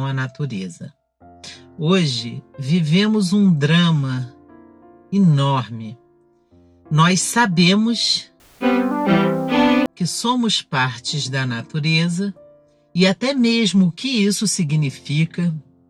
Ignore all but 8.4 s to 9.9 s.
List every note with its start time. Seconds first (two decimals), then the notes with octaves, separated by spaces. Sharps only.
8.61 G3 B3 C4
8.77 C4
8.91 D4
9.06 E3 G3 C4
9.16 B3
9.24 C4
9.50 B3 D4